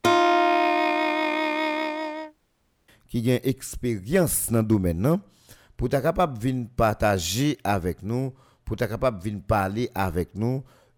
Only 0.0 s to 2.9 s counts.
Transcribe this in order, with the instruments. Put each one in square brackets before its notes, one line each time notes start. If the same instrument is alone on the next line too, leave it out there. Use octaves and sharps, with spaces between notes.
[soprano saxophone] D#4 [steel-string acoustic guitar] F4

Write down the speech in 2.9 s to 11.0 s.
qui ont expérience dans le domaine, pour être capable de partager avec nous, pour être capable de parler avec nous,